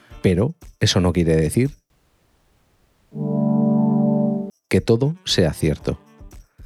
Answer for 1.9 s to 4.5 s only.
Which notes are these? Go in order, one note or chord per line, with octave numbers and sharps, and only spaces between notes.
D3 G3 A3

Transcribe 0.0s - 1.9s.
pero eso no quiere decir